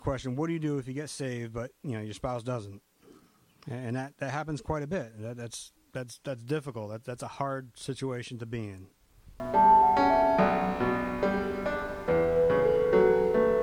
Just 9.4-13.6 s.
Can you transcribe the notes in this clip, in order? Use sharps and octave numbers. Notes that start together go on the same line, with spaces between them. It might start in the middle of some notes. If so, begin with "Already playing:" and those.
Already playing: B2 E5
G3 A5
F#5
C#4
F#5
E5
B1 D5
B2
G3
D4
E2 B4
B4
C#3
A4
F#3 A4
A3 B4